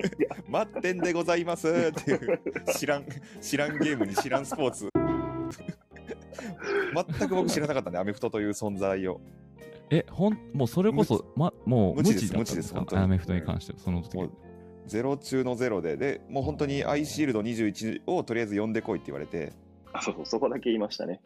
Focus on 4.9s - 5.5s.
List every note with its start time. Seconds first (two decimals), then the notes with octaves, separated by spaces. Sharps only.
4.95 C2 E4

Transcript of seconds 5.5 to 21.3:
全く僕知らなかったね、アメフトという存在を。え、ほん、もうそれこそ、ま、もう無無知です無知です本当に。アメフトに関しては、その時。もう ゼロ中のゼロで、で、もう本当にアイシールド21をとりあえず呼んでこいって言われて、あ、そうそう、そこだけ言いましたね。